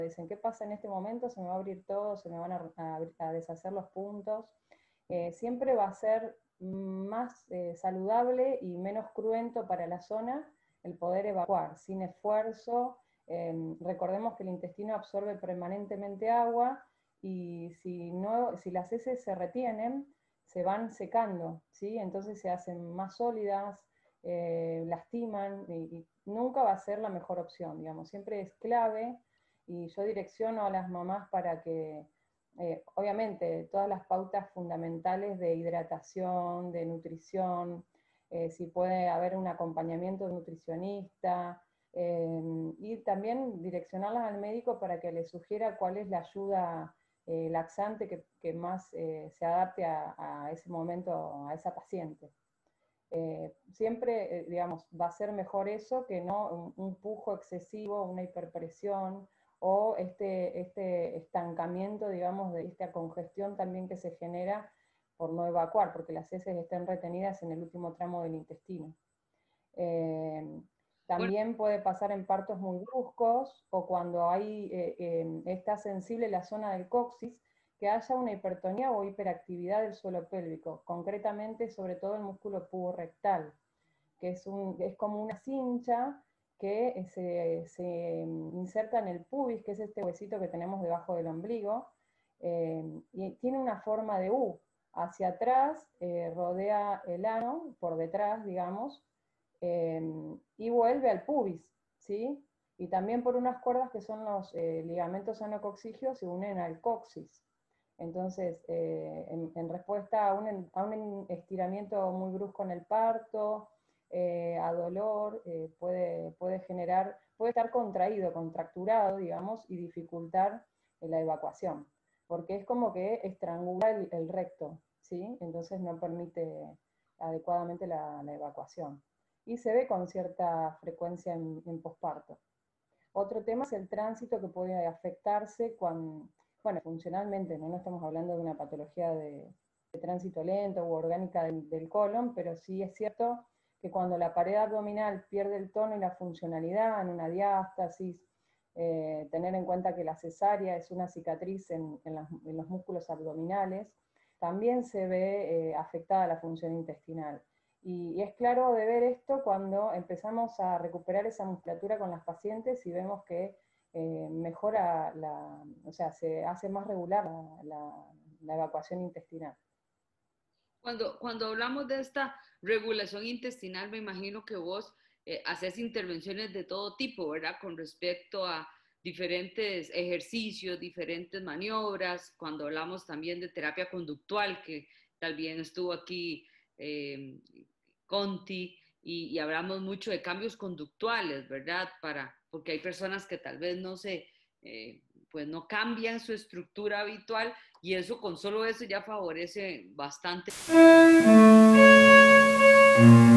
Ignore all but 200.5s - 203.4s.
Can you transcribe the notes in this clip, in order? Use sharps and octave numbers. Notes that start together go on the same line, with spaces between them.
E4
A3
C#5
C#5
A#2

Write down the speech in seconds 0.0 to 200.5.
Dicen, ¿qué pasa en este momento? Se me va a abrir todo, se me van a, deshacer los puntos. Eh, siempre va a ser más eh, saludable y menos cruento para la zona el poder evacuar sin esfuerzo. recordemos que el intestino absorbe permanentemente agua y si, no, si las heces se retienen, se van secando, ¿sí? entonces se hacen más sólidas, eh, lastiman y, nunca va a ser la mejor opción, digamos, siempre es clave y yo direcciono a las mamás para que, eh, obviamente, todas las pautas fundamentales de hidratación, de nutrición, eh, si puede haber un acompañamiento nutricionista, y también direccionarlas al médico para que le sugiera cuál es la ayuda eh, laxante que, más eh, se adapte a, ese momento, a esa paciente. Eh, siempre, digamos, va a ser mejor eso que no un, pujo excesivo, una hiperpresión o este, este estancamiento, digamos, de esta congestión también que se genera por no evacuar, porque las heces estén retenidas en el último tramo del intestino. También puede pasar en partos muy bruscos o cuando hay, eh, está sensible la zona del coxis, que haya una hipertonía o hiperactividad del suelo pélvico, concretamente sobre todo el músculo puborectal, que es, un, es como una cincha que se, inserta en el pubis, que es este huesito que tenemos debajo del ombligo, eh, y tiene una forma de U. Hacia atrás eh, rodea el ano, por detrás, digamos, eh, y vuelve al pubis, ¿sí? Y también por unas cuerdas que son los ligamentos anocoxigios se unen al coxis. Entonces, en, respuesta a un, estiramiento muy brusco en el parto, eh, a dolor, eh, puede, puede generar, puede estar contraído, contracturado, digamos, y dificultar la evacuación, porque es como que estrangula el, recto, ¿sí? Entonces no permite adecuadamente la, evacuación. Y se ve con cierta frecuencia en, posparto. Otro tema es el tránsito que puede afectarse cuando, bueno, funcionalmente, no, no estamos hablando de una patología de, tránsito lento u orgánica del colon, pero sí es cierto que cuando la pared abdominal pierde el tono y la funcionalidad en una diástasis, eh, tener en cuenta que la cesárea es una cicatriz en, los músculos abdominales, también se ve eh, afectada la función intestinal. Y, es claro de ver esto cuando empezamos a recuperar esa musculatura con las pacientes y vemos que eh, mejora, la, o sea, se hace más regular la evacuación intestinal. Cuando, cuando hablamos de esta regulación intestinal, me imagino que vos eh, haces intervenciones de todo tipo, ¿verdad? Con respecto a diferentes ejercicios, diferentes maniobras, cuando hablamos también de terapia conductual, que también estuvo aquí eh, Conti, y, hablamos mucho de cambios conductuales, ¿verdad? Para, porque hay personas que tal vez no se, eh, pues no cambian su estructura habitual y eso con solo eso ya favorece bastante